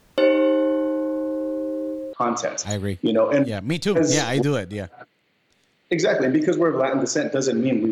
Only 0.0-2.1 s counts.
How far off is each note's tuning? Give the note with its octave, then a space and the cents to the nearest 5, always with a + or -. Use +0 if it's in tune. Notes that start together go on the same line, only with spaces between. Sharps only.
D#4 +0 G4 +0 C5 +30